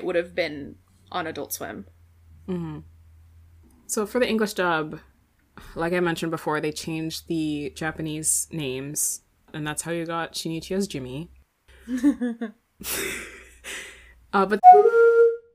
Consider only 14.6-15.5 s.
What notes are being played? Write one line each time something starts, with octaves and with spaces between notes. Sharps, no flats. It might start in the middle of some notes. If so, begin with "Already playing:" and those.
F#5
G#4
A#4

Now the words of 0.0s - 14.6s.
would have been on Adult Swim. So for the English dub, like I mentioned before, they changed the Japanese names, and that's how you got Shinichi as Jimmy. uh, but